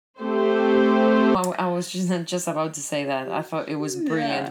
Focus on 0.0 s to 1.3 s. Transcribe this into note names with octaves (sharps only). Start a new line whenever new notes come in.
A3 C4 G4 C5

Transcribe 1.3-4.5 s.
I, I was just just about to say that. I thought it was brilliant Yeah.